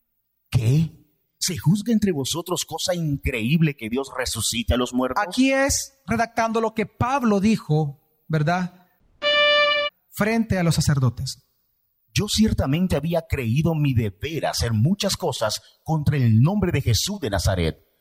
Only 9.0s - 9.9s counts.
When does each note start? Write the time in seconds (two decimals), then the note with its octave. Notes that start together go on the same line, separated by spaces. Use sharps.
9.23 D5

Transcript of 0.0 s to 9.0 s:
¿Qué? ¿Se juzga entre vosotros cosa increíble que Dios resucite a los muertos? Aquí es redactando lo que Pablo dijo, ¿verdad?